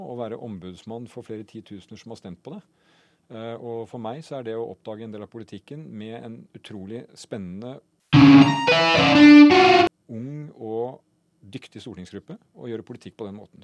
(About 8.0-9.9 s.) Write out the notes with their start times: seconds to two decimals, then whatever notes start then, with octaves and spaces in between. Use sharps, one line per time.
8.14 D3 C#4
8.42 A#5
8.68 B4 E5
8.96 C#3 D5
9.15 D4
9.52 F4 F#4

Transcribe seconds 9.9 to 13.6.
ung og dyktig stortingsgruppe og gjøre politikk på den måten.